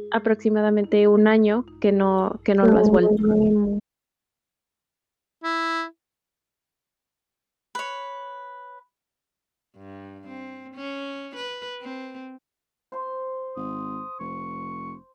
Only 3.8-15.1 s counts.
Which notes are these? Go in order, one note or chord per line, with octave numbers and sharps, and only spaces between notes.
E4
B4 C#5
G2
C4
C#4
B4
C4
C5 C6
G#1 D#6
F1 C#6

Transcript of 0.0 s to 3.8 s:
aproximadamente un año que no, que no lo has vuelto.